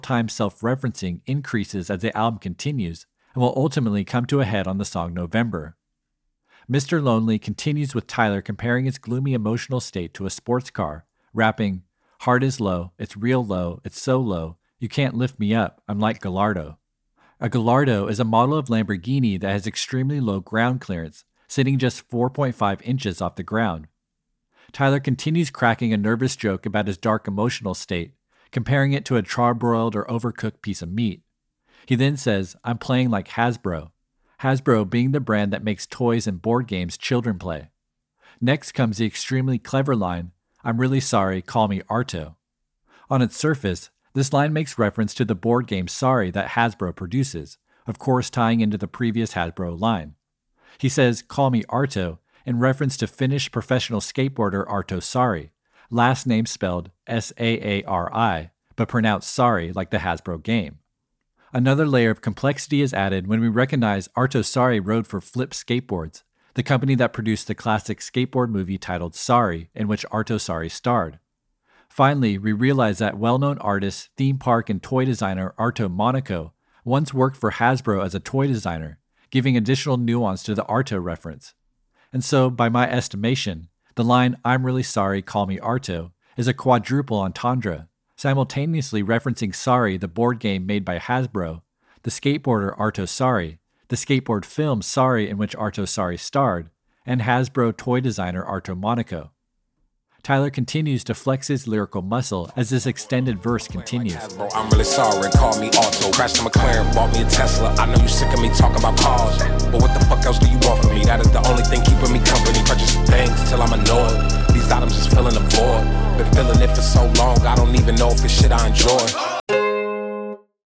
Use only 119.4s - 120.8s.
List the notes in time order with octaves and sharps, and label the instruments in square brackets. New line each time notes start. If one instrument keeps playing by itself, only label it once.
[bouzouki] G#3 C5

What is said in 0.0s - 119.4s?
time self referencing increases as the album continues and will ultimately come to a head on the song November. Mr. Lonely continues with Tyler comparing its gloomy emotional state to a sports car, rapping, Heart is low, it's real low, it's so low, you can't lift me up, I'm like Gallardo. A Gallardo is a model of Lamborghini that has extremely low ground clearance, sitting just 4.5 inches off the ground. Tyler continues cracking a nervous joke about his dark emotional state, comparing it to a charbroiled or overcooked piece of meat. He then says, I'm playing like Hasbro, Hasbro being the brand that makes toys and board games children play. Next comes the extremely clever line, I'm really sorry, call me Arto. On its surface, this line makes reference to the board game Sorry that Hasbro produces, of course, tying into the previous Hasbro line. He says, Call me Arto, in reference to Finnish professional skateboarder Arto Saari, last name spelled S A A R I, but pronounced Sorry like the Hasbro game. Another layer of complexity is added when we recognize Arto Saari rode for Flip Skateboards, the company that produced the classic skateboard movie titled Sorry, in which Arto Saari starred. Finally, we realize that well known artist, theme park, and toy designer Arto Monaco once worked for Hasbro as a toy designer, giving additional nuance to the Arto reference. And so, by my estimation, the line, I'm really sorry, call me Arto, is a quadruple entendre, simultaneously referencing Sorry, the board game made by Hasbro, the skateboarder Arto Saari, the skateboard film Sorry, in which Arto Saari starred, and Hasbro toy designer Arto Monaco. Tyler continues to flex his lyrical muscle as this extended verse continues. Bro, I'm really sorry, call me Arto. Crashed McLaren, bought me a Tesla. I know you sick of me talking about cars. But what the fuck else do you want from me? That is the only thing keeping me company. Purchase things till I'm annoyed. These items just filling the void. Been feeling it for so long, I don't even know if it's shit I enjoy.